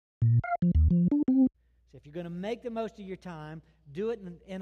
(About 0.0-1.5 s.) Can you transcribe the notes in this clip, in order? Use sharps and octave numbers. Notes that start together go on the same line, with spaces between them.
A#2
F5
F3
D#2
F3
D4
C4